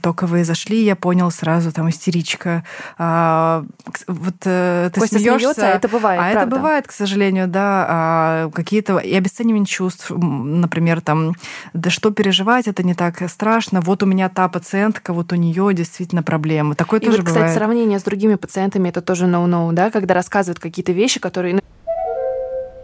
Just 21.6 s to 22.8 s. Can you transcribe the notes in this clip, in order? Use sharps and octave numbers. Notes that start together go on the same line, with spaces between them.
E5
F#5
A#4
C5